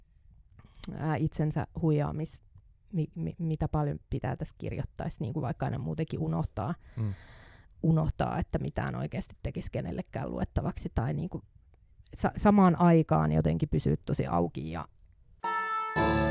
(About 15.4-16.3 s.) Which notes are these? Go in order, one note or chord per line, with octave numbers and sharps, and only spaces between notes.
A4 A#5
D2 A2 E4 A5 B5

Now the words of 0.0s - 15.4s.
ää, itsensä huijaamis, mi, mi, mitä paljon pitää tässä kirjoittaisi, niin kuin vaikka aina muutenkin unohtaa, Mm. unohtaa, että mitään oikeasti tekisi kenellekään luettavaksi tai niin kuin sa- samaan aikaan jotenkin pysyä tosi auki ja,